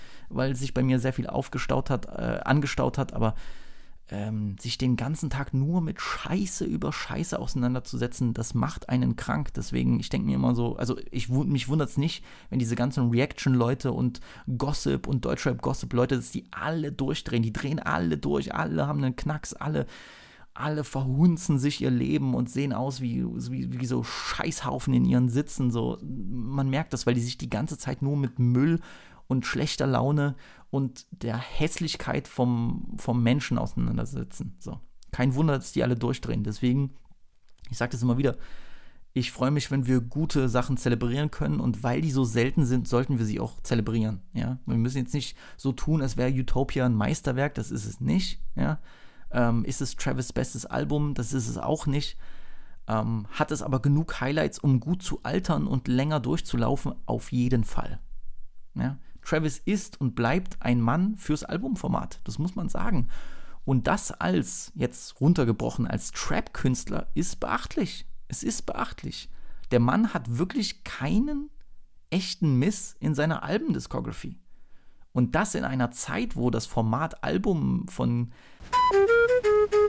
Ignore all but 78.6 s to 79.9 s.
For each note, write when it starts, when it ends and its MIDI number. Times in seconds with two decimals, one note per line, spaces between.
78.73 78.92 83
78.92 79.07 67
79.08 79.25 70
79.28 79.38 71
79.44 79.64 68
79.72 79.85 68